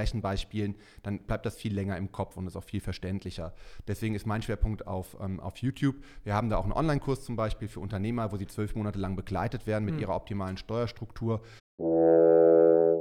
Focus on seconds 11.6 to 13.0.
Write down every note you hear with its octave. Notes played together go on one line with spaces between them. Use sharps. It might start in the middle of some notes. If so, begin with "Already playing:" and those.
E2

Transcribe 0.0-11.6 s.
Rechenbeispielen, dann bleibt das viel länger im Kopf und ist auch viel verständlicher. Deswegen ist mein Schwerpunkt auf, ähm, auf YouTube. Wir haben da auch einen Online-Kurs zum Beispiel für Unternehmer, wo sie zwölf Monate lang begleitet werden mit ihrer optimalen Steuerstruktur.